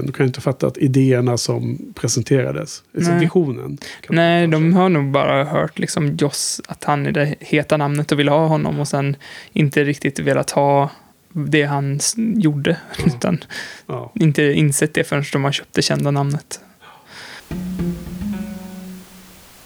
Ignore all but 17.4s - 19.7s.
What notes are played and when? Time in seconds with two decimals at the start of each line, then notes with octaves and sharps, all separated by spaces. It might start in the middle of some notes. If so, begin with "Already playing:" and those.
17.51 F#3
17.79 F3
18.06 F#3
18.21 G#3
18.33 F#3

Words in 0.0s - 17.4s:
De kan inte ha fattat idéerna som presenterades. Alltså Nej. visionen. Nej, de har nog bara hört liksom Joss, att han är det heta namnet och vill ha honom och sen inte riktigt velat ha det han gjorde. Utan Ja, inte insett det förrän de har köpt det kända namnet.